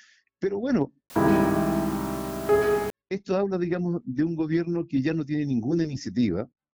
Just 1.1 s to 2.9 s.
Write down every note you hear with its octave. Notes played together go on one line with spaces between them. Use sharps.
C2 C3 D#3 G#3 E4
G#4